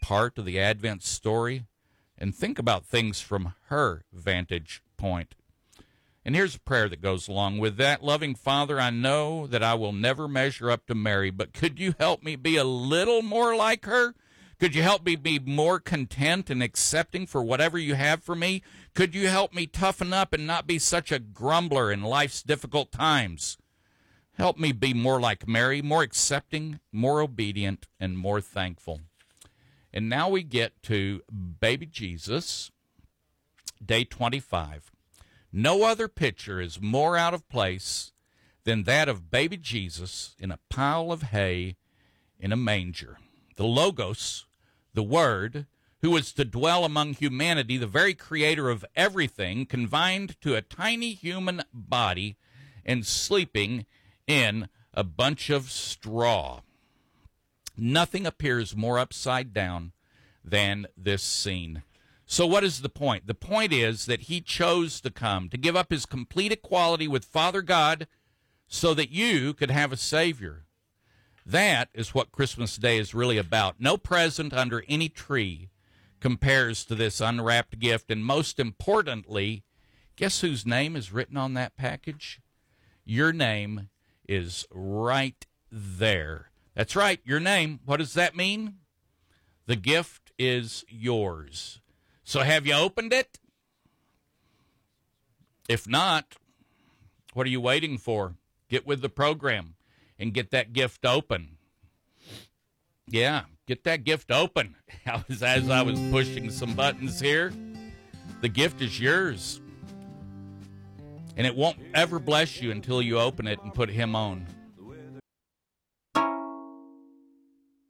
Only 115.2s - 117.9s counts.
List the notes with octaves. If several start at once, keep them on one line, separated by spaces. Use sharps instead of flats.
C#4 E4 A#4 C#5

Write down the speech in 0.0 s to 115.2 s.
part of the Advent story and think about things from her vantage point. And here's a prayer that goes along with that. Loving Father, I know that I will never measure up to Mary, but could you help me be a little more like her? Could you help me be more content and accepting for whatever you have for me? Could you help me toughen up and not be such a grumbler in life's difficult times? Help me be more like Mary, more accepting, more obedient, and more thankful. And now we get to baby Jesus, day 25. No other picture is more out of place than that of baby Jesus in a pile of hay in a manger. The Logos, the Word, who was to dwell among humanity, the very creator of everything, confined to a tiny human body and sleeping in a bunch of straw. Nothing appears more upside down than this scene. So, what is the point? The point is that he chose to come, to give up his complete equality with Father God so that you could have a Savior. That is what Christmas Day is really about. No present under any tree compares to this unwrapped gift. And most importantly, guess whose name is written on that package? Your name is right there. That's right, your name. What does that mean? The gift is yours. So have you opened it? If not, what are you waiting for? Get with the program and get that gift open. Yeah, get that gift open. As, I was pushing some buttons here, the gift is yours. And it won't ever bless you until you open it and put Him on.